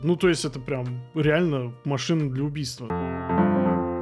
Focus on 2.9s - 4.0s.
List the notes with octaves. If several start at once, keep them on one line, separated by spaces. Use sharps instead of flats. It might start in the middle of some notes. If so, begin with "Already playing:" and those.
Already playing: F2
C3
C3
F2
G2 F3
C4
F2
F3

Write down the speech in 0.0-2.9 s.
Ну, то есть это прям реально машина для убийства.